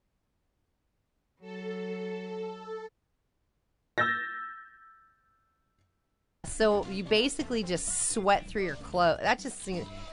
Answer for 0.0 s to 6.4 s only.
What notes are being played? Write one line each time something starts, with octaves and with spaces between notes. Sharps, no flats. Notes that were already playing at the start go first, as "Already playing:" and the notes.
F#3 A4
E6 G6 A6 A#6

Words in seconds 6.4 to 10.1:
So you basically just sweat through your clothes. That just seems.